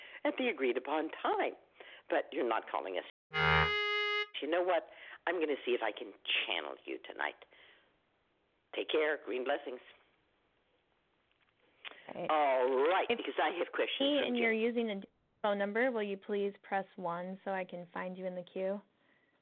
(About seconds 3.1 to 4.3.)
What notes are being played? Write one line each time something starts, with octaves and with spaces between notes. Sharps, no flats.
D#2 D#3 G#4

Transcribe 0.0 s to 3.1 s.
at the agreed upon time but you're not calling us.